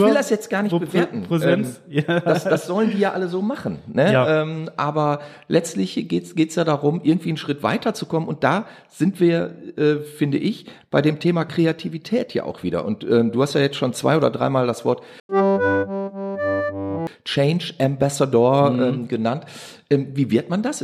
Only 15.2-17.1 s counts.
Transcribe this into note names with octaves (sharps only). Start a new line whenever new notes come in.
G3 G4
G2 B4
G3
G3
G2 D5
G2
E3